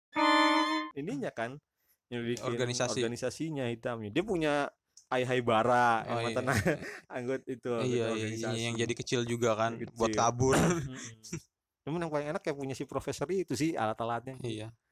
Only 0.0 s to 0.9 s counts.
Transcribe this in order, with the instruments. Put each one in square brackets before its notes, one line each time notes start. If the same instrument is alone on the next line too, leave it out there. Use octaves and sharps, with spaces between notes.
[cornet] D4 [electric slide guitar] D#4 [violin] C6 A6